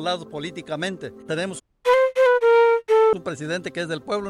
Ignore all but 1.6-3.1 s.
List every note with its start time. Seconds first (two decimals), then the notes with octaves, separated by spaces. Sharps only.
1.86 B4
1.94 C5
2.16 C5
2.26 B4
2.41 A#4
2.89 A4